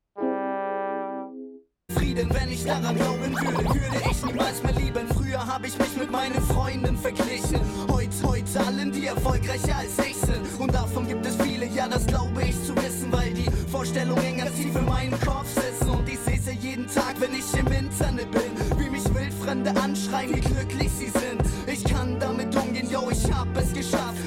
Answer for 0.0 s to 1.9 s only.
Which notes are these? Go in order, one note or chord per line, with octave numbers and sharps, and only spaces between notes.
G3 C4 E4 G#4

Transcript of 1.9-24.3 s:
an Frieden. Wenn ich daran glauben würde, würde ich niemals mehr lieben. Früher habe ich mich mit meinen Freunden verglichen. Heute, heute allen, die erfolgreicher als ich sind. Und davon gibt es viele, ja, das glaube ich zu wissen, weil die Vorstellungen ganz tief in meinem Kopf sitzen. Und ich sehe sie jeden Tag, wenn ich im Internet bin. Wie mich Wildfremde anschreien, wie glücklich sie sind. Ich kann damit umgehen, yo, ich hab es geschafft.